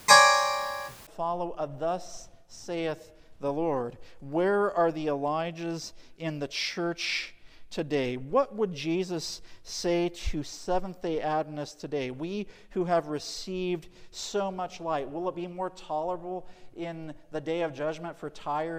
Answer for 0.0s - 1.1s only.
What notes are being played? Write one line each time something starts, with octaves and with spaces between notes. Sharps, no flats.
C#5 D5 G5 G#5 A#5 C6